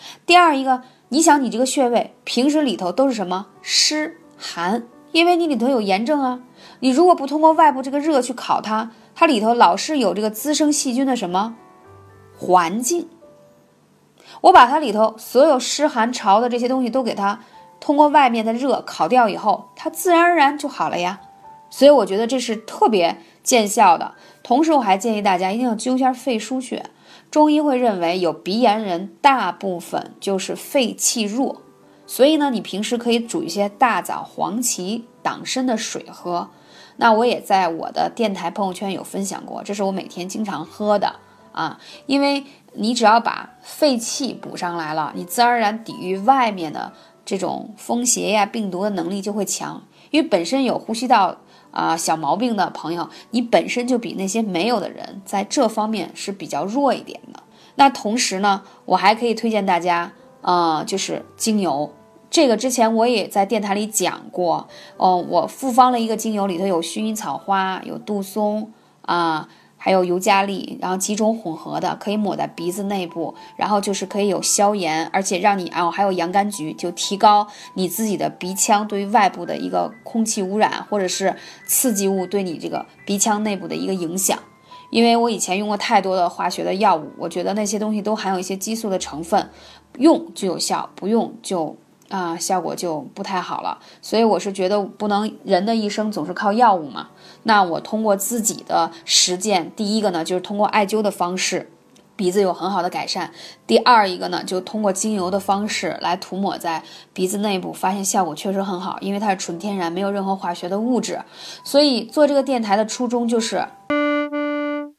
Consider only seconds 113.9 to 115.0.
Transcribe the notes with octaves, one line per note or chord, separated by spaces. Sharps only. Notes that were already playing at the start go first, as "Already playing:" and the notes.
Already playing: D4
D4